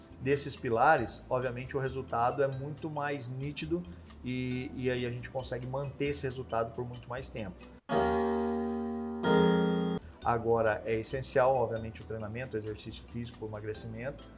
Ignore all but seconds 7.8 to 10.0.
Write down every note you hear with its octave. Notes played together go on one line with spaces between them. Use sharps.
D#2 D#3 A#3 C#4
F2 D#3 G#3 A#4